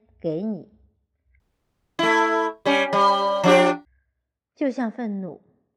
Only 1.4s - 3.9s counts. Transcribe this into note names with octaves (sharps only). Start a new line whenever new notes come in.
A3 E4
G3 C#4
G3
F3 D4 G4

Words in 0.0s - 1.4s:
给你。